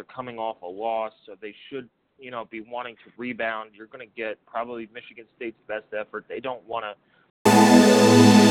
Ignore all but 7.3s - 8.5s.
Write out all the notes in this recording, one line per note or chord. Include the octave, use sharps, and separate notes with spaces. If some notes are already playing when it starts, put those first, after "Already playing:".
A2 G#3 B3 A5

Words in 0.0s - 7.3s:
coming off a loss, so they should you know be wanting to rebound. You're going to get probably Michigan State's best effort. They don't want to